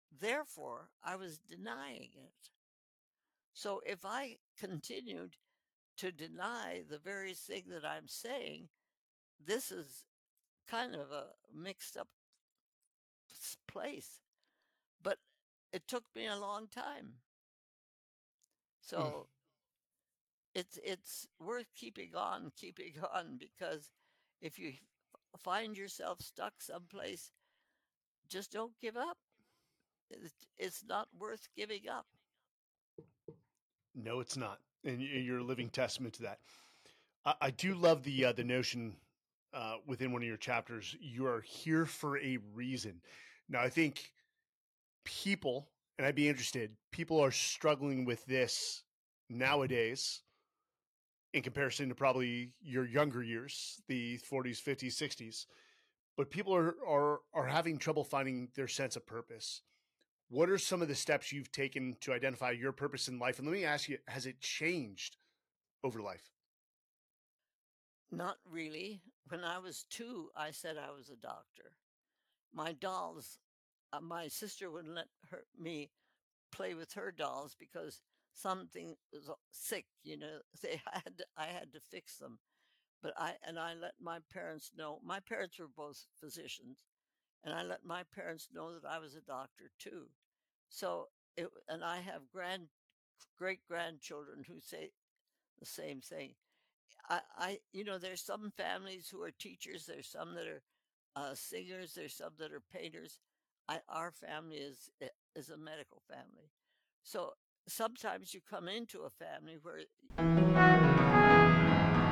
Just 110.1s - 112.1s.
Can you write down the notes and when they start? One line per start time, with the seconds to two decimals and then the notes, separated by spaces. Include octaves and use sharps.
110.18 E3
110.37 F#3
110.56 E3 F#4
110.70 D#3
110.83 C#3
110.98 B2
111.11 B2 G#4
111.23 F#2
111.30 E2
111.60 F#2
111.67 G#2
111.94 B2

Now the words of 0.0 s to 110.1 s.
therefore, I was denying it. So if I continued to deny the very thing that I'm saying, this is kind of a mixed up place, but it took me a long time. Mm. So it's it's worth keeping on, keeping on because if you find yourself stuck someplace, just don't give up. It's not worth giving up. No, it's not, and you're a living testament to that. I do love the, uh, the notion, uh, within one of your chapters, you are here for a reason. Now, I think people, and I'd be interested, people are struggling with this nowadays in comparison to probably your younger years, the 40s, 50s, 60s. But people are are are having trouble finding their sense of purpose. What are some of the steps you've taken to identify your purpose in life? And let me ask you, has it changed over life? Not really. When I was 2, I said I was a doctor. My dolls uh, my sister wouldn't let her me play with her dolls because something was uh, sick, you know. They had I had to fix them. But I and I let my parents know. My parents were both physicians, and I let my parents know that I was a doctor too. So it and I have grand great grandchildren who say the same thing. I, I you know, there's some families who are teachers, there's some that are uh, singers, there's some that are painters. I, our family is eh, is a medical family, so sometimes you come into a family where